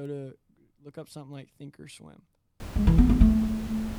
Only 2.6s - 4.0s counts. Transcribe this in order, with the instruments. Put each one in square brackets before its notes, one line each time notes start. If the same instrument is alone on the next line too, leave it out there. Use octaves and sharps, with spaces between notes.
[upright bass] G#3
E3
B3
B3
A3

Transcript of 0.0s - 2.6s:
to look up something like Thinkorswim.